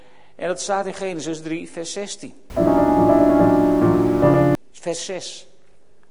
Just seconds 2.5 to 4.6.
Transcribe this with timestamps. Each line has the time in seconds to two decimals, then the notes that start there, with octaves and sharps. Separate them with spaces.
2.56 A#2 F#3 D4 E4
2.66 C#4 D#4
2.77 D4
2.88 C#4
2.98 A#2 F#3 D4
3.08 D4 E4
3.19 D4
3.29 C#4
3.39 A#2 F#3 D4
3.82 A#2 F#3
4.22 C#3 F3 D4
4.34 D4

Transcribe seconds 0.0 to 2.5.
En dat staat in Genesis 3, vers 16,